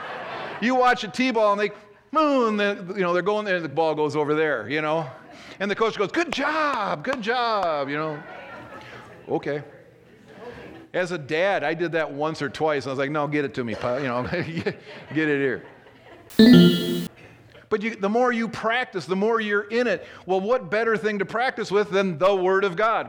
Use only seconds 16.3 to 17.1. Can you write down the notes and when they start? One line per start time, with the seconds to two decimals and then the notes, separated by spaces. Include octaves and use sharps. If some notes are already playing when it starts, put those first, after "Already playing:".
16.39 A3
16.46 B3
16.53 F3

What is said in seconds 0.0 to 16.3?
you watch a T-ball and they, moon, you know, they're going there, and the ball goes over there, you know. And the coach goes, good job, good job, you know. Okay. As a dad, I did that once or twice. I was like, no, get it to me, you know, get it here.